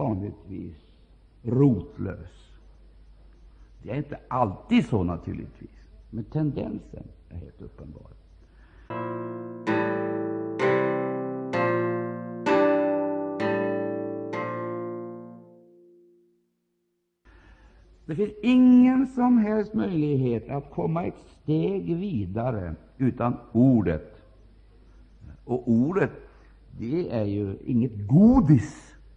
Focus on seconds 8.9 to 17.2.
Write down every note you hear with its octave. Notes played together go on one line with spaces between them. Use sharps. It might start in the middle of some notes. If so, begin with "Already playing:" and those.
Already playing: A#2 F3 E4
A2 E3 G3
C3 E3 G3
A#2 F3
G2 E3 G3 D4
A2 G3
A#2 F3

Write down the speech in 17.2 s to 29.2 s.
Det finns ingen som helst möjlighet att komma ett steg vidare utan ordet. Och ordet, det är ju inget godis